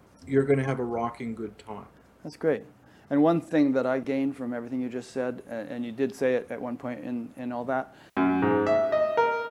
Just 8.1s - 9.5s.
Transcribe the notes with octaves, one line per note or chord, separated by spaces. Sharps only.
F#2
G#2
E5
D#5
A#4